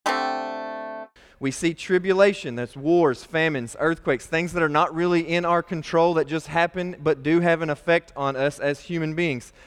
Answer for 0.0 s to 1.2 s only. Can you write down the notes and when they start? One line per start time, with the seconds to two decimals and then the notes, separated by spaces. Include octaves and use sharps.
0.06 D3 A3 C4 G4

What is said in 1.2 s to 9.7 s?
We see tribulation, that's wars, famines, earthquakes, things that are not really in our control that just happen but do have an effect on us as human beings.